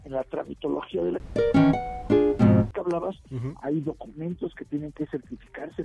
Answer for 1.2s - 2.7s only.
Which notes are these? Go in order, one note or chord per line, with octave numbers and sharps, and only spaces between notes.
A#4 D5
D#3 E3 C#4
F#5
D4 F4 G#4
F2 G#2 B2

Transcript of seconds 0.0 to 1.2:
en la tramitología de la